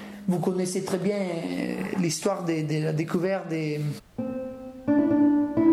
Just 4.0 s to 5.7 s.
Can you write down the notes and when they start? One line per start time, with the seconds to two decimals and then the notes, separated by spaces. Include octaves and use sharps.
4.18 C4
4.88 D4
4.98 E4
5.10 D4
5.57 E4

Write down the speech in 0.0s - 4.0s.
vous connaissez très bien euh, l'histoire de, la découverte des,